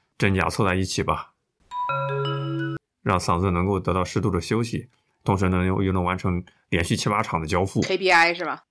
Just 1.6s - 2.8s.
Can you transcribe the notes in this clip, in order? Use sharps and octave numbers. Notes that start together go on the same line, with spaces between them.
B5
C#3
G#4
E4
F#6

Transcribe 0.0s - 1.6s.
真假凑在一起吧，